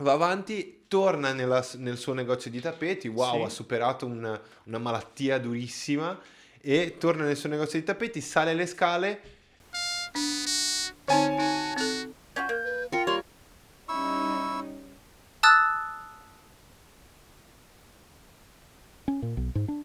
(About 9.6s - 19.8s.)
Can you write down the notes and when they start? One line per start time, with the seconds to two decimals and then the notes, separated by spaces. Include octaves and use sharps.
9.74 F5
10.15 B3 D4
10.46 F#4
11.08 D3 C4 C#4 D#4 C#5 G#5 A5
11.38 D#4 F#4
11.77 C4 F#4 A4
12.36 C#4 F4 F#4 G6
12.49 A#3
12.65 B4
12.92 F4 A#4 G5 C#7
13.07 G3 A#3 C#5 C6 F7
13.89 G3 C#4 D#4 E4 C#6 E6
15.43 A5 D#6 E6 F#6 A6
19.08 C#4
19.22 A#2
19.37 B1
19.55 G#2
19.68 D4